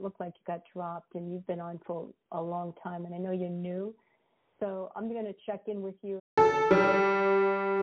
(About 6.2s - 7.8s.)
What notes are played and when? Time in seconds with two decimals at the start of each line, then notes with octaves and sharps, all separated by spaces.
6.37 A4
6.71 G3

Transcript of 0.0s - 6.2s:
looked like you got dropped and you've been on for a long time and I know you're new. So I'm going to check in with you